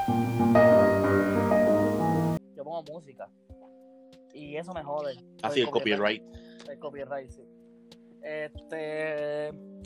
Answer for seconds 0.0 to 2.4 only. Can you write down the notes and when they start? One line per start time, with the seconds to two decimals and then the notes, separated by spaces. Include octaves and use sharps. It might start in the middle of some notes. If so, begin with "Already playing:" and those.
Already playing: G5
0.08 A#2
0.25 A#2
0.40 A#2
0.55 A#3 D#5
0.71 G2
0.87 G2
1.04 G2
1.19 G3
1.35 A#3
1.51 A#3 D#5
1.67 G#2
1.83 A#3
1.99 E3
2.15 A#3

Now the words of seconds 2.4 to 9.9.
yo pongo música. Y eso me jode. Así el copyright. El copyright, sí. Este.